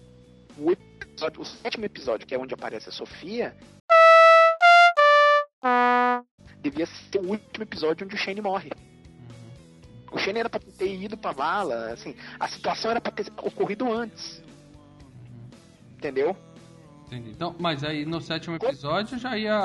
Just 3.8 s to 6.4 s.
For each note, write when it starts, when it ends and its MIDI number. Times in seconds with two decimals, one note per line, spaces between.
3.91 4.52 76
4.62 4.88 77
4.98 5.39 74
5.65 6.15 59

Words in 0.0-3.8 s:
o, episódio, o sétimo episódio, que é onde aparece a Sofia,